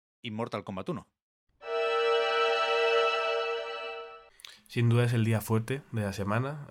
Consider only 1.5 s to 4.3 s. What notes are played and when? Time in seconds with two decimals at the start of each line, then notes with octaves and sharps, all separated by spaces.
1.66 A#4 D5 E5 G5 E6 F#6